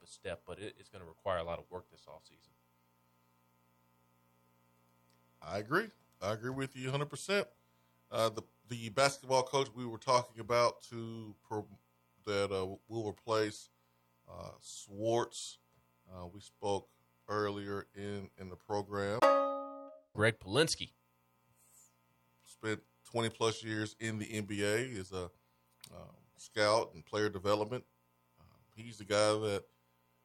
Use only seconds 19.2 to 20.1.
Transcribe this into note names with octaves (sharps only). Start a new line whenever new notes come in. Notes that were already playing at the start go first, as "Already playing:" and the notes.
C#4 C#5 D#5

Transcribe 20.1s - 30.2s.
Greg Polinsky spent 20 plus years in the NBA. is a um, scout and player development. Um, he's the guy that